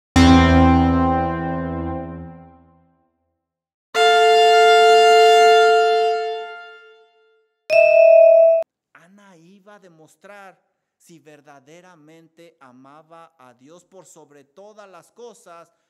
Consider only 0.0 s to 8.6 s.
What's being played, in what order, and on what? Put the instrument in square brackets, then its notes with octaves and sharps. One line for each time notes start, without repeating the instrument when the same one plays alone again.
[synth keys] E2 C4
[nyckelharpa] A4 F5
[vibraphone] D#5 E5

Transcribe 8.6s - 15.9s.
Ana iba a demostrar si verdaderamente amaba a Dios por sobre todas las cosas,